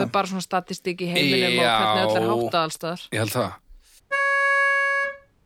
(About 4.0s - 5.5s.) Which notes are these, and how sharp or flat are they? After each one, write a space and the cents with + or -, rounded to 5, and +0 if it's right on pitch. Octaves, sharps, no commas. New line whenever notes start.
C#5 +5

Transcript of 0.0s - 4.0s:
það. bara svona statistík í heiminum og Já. hvernig öll er háttað allstaðar ég held það.